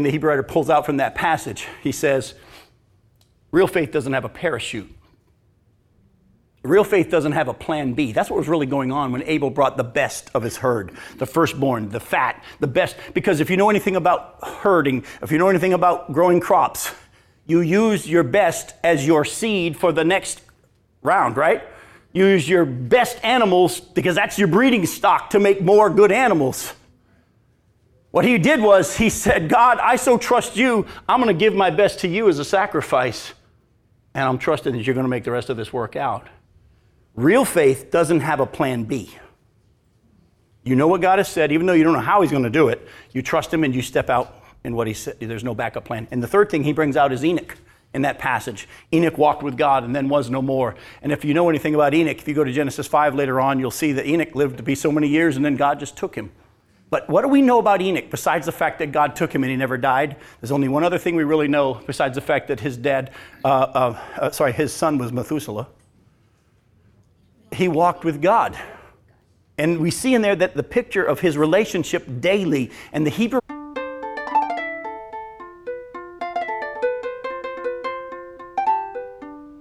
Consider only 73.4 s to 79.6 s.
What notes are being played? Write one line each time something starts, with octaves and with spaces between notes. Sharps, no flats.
D4
D4 C5
A4
D5
B5
D4 A5
G5
F5
E4 E5
A4
A4
F4
B4
F4
F4 F5
F5
E5
A4
D5
A4
B4
B4 C5
C5
F4
C5
F4
B4
F4 C5
F4
F4
G5
G4 A5
B4
D4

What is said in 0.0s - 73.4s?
the Hebrew writer pulls out from that passage. He says, Real faith doesn't have a parachute. Real faith doesn't have a plan B. That's what was really going on when Abel brought the best of his herd, the firstborn, the fat, the best. Because if you know anything about herding, if you know anything about growing crops, you use your best as your seed for the next round, right? You use your best animals because that's your breeding stock to make more good animals. What he did was he said, God, I so trust you, I'm going to give my best to you as a sacrifice, and I'm trusting that you're going to make the rest of this work out. Real faith doesn't have a plan B. You know what God has said, even though you don't know how He's going to do it, you trust Him and you step out in what He said. There's no backup plan. And the third thing He brings out is Enoch in that passage. Enoch walked with God and then was no more. And if you know anything about Enoch, if you go to Genesis 5 later on, you'll see that Enoch lived to be so many years and then God just took him. But what do we know about Enoch besides the fact that God took him and he never died? There's only one other thing we really know besides the fact that his dad, uh, uh, uh, sorry, his son was Methuselah he walked with God. And we see in there that the picture of his relationship daily, and the Hebrew